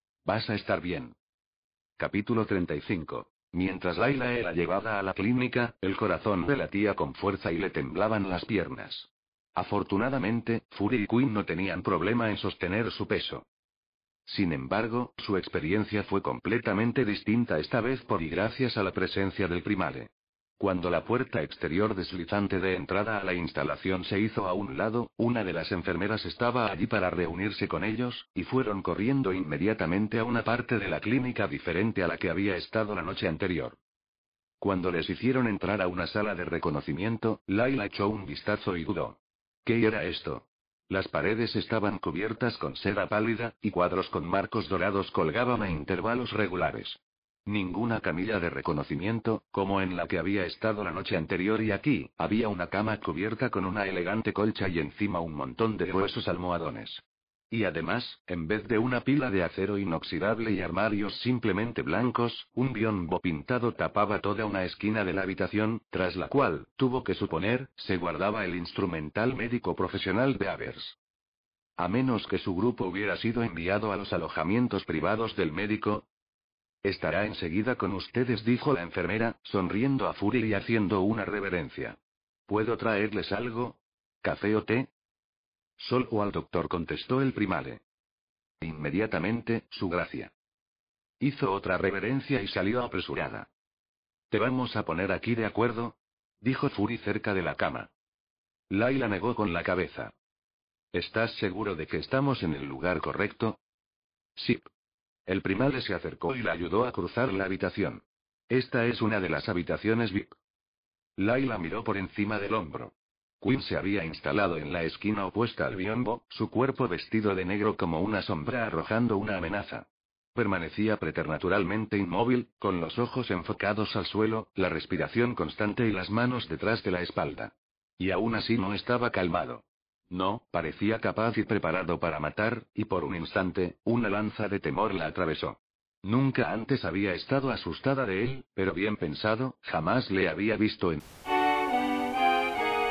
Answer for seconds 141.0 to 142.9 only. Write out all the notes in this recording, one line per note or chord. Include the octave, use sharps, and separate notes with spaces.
D4 F#4 A4 F#5
B3 D4 G4 F#5
C4 F4 G#4 G5
A#3 D#4 G#4 F#5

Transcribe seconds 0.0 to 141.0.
Vas a estar bien. Capítulo 35. Mientras Laila era llevada a la clínica, el corazón le latía con fuerza y le temblaban las piernas. Afortunadamente, Fury y Quinn no tenían problema en sostener su peso. Sin embargo, su experiencia fue completamente distinta esta vez por y gracias a la presencia del primale. Cuando la puerta exterior deslizante de entrada a la instalación se hizo a un lado, una de las enfermeras estaba allí para reunirse con ellos, y fueron corriendo inmediatamente a una parte de la clínica diferente a la que había estado la noche anterior. Cuando les hicieron entrar a una sala de reconocimiento, Laila echó un vistazo y dudó. ¿Qué era esto? Las paredes estaban cubiertas con seda pálida, y cuadros con marcos dorados colgaban a intervalos regulares. Ninguna camilla de reconocimiento, como en la que había estado la noche anterior y aquí, había una cama cubierta con una elegante colcha y encima un montón de gruesos almohadones. Y además, en vez de una pila de acero inoxidable y armarios simplemente blancos, un biombo pintado tapaba toda una esquina de la habitación, tras la cual, tuvo que suponer, se guardaba el instrumental médico profesional de Avers. A menos que su grupo hubiera sido enviado a los alojamientos privados del médico. Estará enseguida con ustedes, dijo la enfermera, sonriendo a Fury y haciendo una reverencia. ¿Puedo traerles algo? ¿Café o té? Sol o al doctor, contestó el primale. Inmediatamente, su gracia. Hizo otra reverencia y salió apresurada. ¿Te vamos a poner aquí de acuerdo? dijo Fury cerca de la cama. Laila negó con la cabeza. ¿Estás seguro de que estamos en el lugar correcto? Sí. El primale se acercó y la ayudó a cruzar la habitación. Esta es una de las habitaciones VIP. Laila miró por encima del hombro. Quinn se había instalado en la esquina opuesta al biombo, su cuerpo vestido de negro como una sombra arrojando una amenaza. Permanecía preternaturalmente inmóvil, con los ojos enfocados al suelo, la respiración constante y las manos detrás de la espalda. Y aún así no estaba calmado. No, parecía capaz y preparado para matar, y por un instante, una lanza de temor la atravesó. Nunca antes había estado asustada de él, pero bien pensado, jamás le había visto en